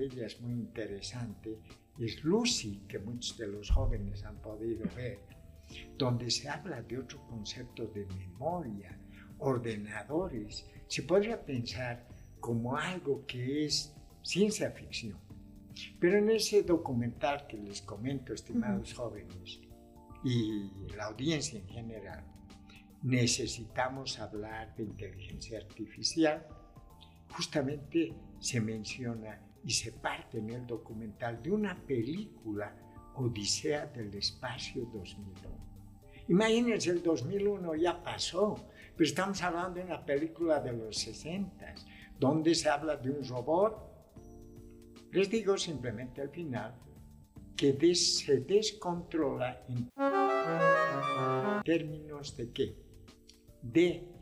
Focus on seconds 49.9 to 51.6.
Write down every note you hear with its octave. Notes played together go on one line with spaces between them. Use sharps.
C#4
G4
E5
E3
C#5
D#5
C#3
D6
C3
G#3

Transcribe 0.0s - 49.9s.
ellas muy interesante es Lucy, que muchos de los jóvenes han podido ver, donde se habla de otro concepto de memoria, ordenadores. Se podría pensar como algo que es ciencia ficción. Pero en ese documental que les comento, estimados jóvenes, y la audiencia en general, necesitamos hablar de inteligencia artificial justamente se menciona y se parte en el documental de una película Odisea del Espacio 2001. Imagínense, el 2001 ya pasó, pero estamos hablando de una película de los 60, donde se habla de un robot. Les digo simplemente al final que se descontrola en